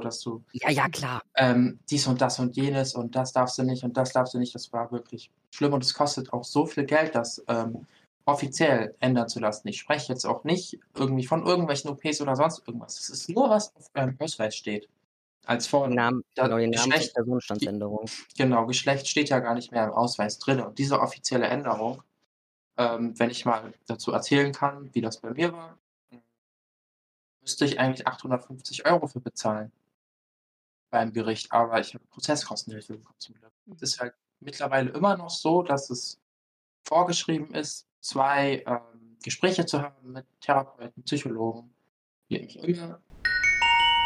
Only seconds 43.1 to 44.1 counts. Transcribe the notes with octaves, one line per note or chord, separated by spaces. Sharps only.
F#6 A#6
C#7
A#5 F7
F#7